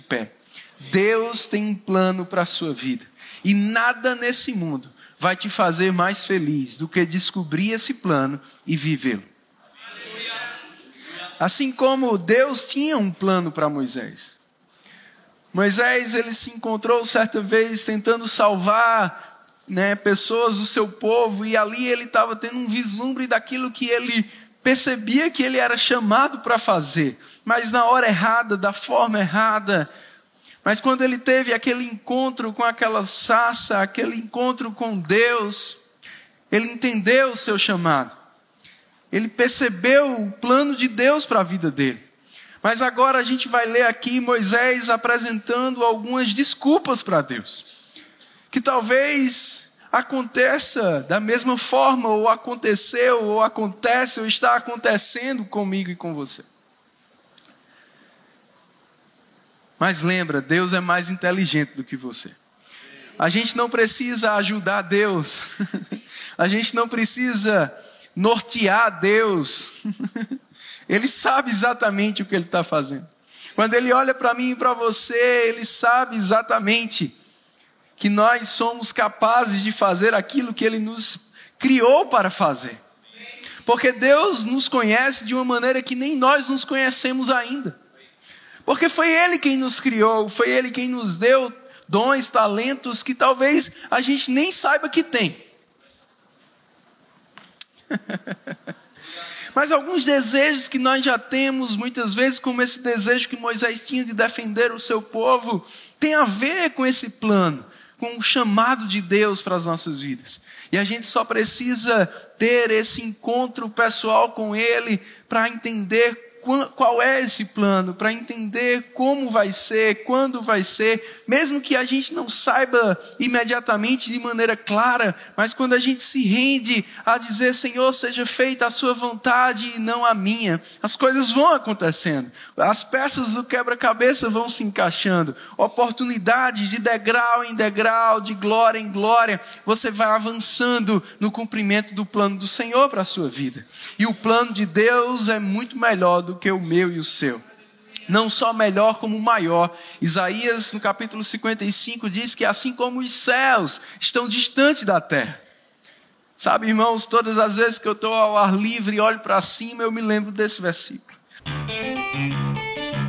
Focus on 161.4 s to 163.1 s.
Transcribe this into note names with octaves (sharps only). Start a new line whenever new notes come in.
D2
A3
C4
G4
C#3
C#2
A4
D4
C#2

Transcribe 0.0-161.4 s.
pé. Deus tem um plano para a sua vida. E nada nesse mundo vai te fazer mais feliz do que descobrir esse plano e vivê-lo. Assim como Deus tinha um plano para Moisés. Moisés ele se encontrou certa vez tentando salvar né, pessoas do seu povo e ali ele estava tendo um vislumbre daquilo que ele percebia que ele era chamado para fazer, mas na hora errada, da forma errada. Mas quando ele teve aquele encontro com aquela sassa, aquele encontro com Deus, ele entendeu o seu chamado. Ele percebeu o plano de Deus para a vida dele. Mas agora a gente vai ler aqui Moisés apresentando algumas desculpas para Deus. Que talvez aconteça da mesma forma, ou aconteceu, ou acontece, ou está acontecendo comigo e com você. Mas lembra, Deus é mais inteligente do que você. A gente não precisa ajudar Deus. a gente não precisa nortear Deus. ele sabe exatamente o que ele está fazendo. Quando ele olha para mim e para você, ele sabe exatamente que nós somos capazes de fazer aquilo que ele nos criou para fazer. Porque Deus nos conhece de uma maneira que nem nós nos conhecemos ainda. Porque foi Ele quem nos criou, foi Ele quem nos deu dons, talentos que talvez a gente nem saiba que tem. Mas alguns desejos que nós já temos, muitas vezes, como esse desejo que Moisés tinha de defender o seu povo, tem a ver com esse plano, com o chamado de Deus para as nossas vidas. E a gente só precisa ter esse encontro pessoal com Ele para entender qual é esse plano, para entender como vai ser, quando vai ser, mesmo que a gente não saiba imediatamente de maneira clara, mas quando a gente se rende a dizer, Senhor, seja feita a sua vontade e não a minha, as coisas vão acontecendo, as peças do quebra-cabeça vão se encaixando, oportunidades de degrau em degrau, de glória em glória, você vai avançando no cumprimento do plano do Senhor para a sua vida. E o plano de Deus é muito melhor do do que o meu e o seu. Não só melhor, como maior. Isaías, no capítulo 55, diz que assim como os céus estão distantes da terra. Sabe, irmãos, todas as vezes que eu estou ao ar livre e olho para cima, eu me lembro desse versículo.